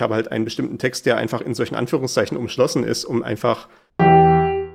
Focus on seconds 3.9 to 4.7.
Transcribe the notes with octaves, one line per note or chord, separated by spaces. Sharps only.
E2 G4